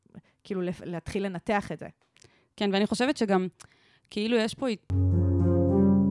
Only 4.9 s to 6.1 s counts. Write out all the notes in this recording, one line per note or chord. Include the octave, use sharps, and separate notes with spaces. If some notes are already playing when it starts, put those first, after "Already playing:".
Already playing: F#2 C#3
F3
F3
G3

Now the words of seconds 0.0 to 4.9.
כאילו, להתחיל לנתח את זה. כן, ואני חושבת שגם, כאילו, יש פה